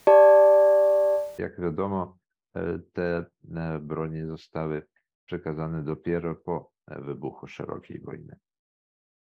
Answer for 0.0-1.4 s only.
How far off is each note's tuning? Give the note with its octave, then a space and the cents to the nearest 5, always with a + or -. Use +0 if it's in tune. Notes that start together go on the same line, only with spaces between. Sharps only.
G4 +0 D5 +0 A5 +0